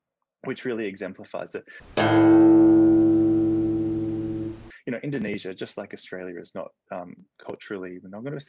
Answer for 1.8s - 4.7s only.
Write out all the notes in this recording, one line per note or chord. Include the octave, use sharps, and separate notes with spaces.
D#2 A2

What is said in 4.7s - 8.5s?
you know Indonesia, just like Australia, is not um, culturally monogamous.